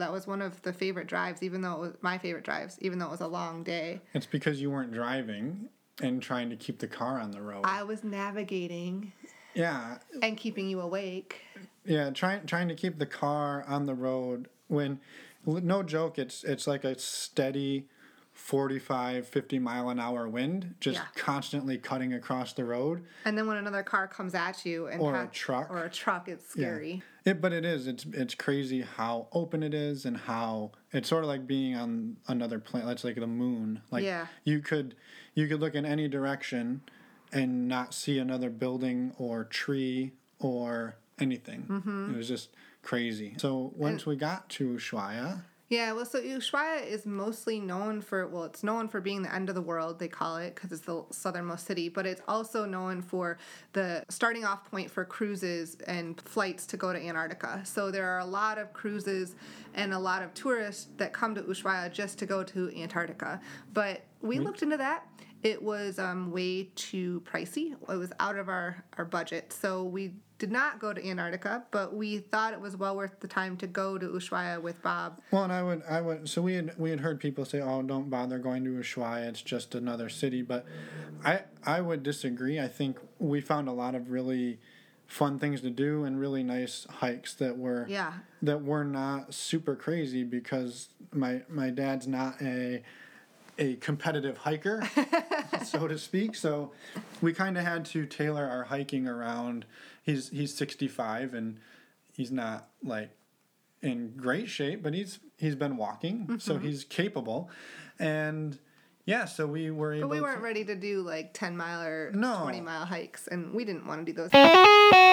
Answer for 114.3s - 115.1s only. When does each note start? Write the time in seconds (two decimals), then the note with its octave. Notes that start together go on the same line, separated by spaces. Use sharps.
114.34 C#4
114.44 E4
114.54 F#4
114.64 G#4
114.93 F#4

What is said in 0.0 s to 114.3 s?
That was one of the favorite drives, even though it was my favorite drives, even though it was a long day. It's because you weren't driving and trying to keep the car on the road. I was navigating yeah, and keeping you awake. Yeah, trying trying to keep the car on the road when no joke it's it's like a steady 45 50 mile an hour wind just Yeah. constantly cutting across the road. And then when another car comes at you and Or a truck. or a truck, it's scary Yeah. It but it is it's it's crazy how open it is and how it's sort of like being on another planet. It's like the moon. Like Yeah. you could you could look in any direction and not see another building or tree or anything. Mm-hmm. It was just crazy. So once we got to Ushuaia, Yeah, well, so Ushuaia is mostly known for, well, it's known for being the end of the world, they call it, because it's the southernmost city, but it's also known for the starting off point for cruises and flights to go to Antarctica. So there are a lot of cruises and a lot of tourists that come to Ushuaia just to go to Antarctica. But we looked into that. It was um, way too pricey. It was out of our, our budget. So we did not go to Antarctica, but we thought it was well worth the time to go to Ushuaia with Bob Well, and I would, I would. So we had we had heard people say, "Oh, don't bother going to Ushuaia; it's just another city." But I, I would disagree. I think we found a lot of really fun things to do and really nice hikes that were Yeah. that were not super crazy because my my dad's not a a competitive hiker, so to speak. So we kind of had to tailor our hiking around. He's he's 65 and he's not like in great shape, but he's he's been walking, so Mm-hmm. he's capable, and yeah, so we were able. But we weren't to, ready to do like 10 mile or No. 20 mile hikes, and we didn't want to do those